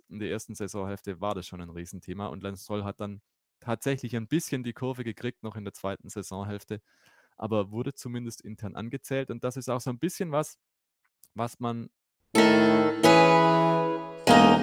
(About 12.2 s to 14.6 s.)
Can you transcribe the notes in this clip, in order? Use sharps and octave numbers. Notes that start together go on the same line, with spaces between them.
A2 D#3 A4
E3 C#4 G#4 B4
E1 G#3 A#3 D#4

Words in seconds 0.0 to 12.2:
in der ersten Saisonhälfte war das schon ein Riesenthema und Lance Stroll hat dann tatsächlich ein bisschen die Kurve gekriegt, noch in der zweiten Saisonhälfte, aber wurde zumindest intern angezählt und das ist auch so ein bisschen was, was man